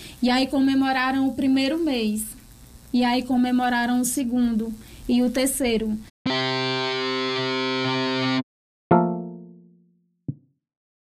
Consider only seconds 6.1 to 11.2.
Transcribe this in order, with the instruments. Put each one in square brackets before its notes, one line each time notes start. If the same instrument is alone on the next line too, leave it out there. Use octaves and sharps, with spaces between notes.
[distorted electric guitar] C4 G4
[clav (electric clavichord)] F3 A3 A#3 A4 A#4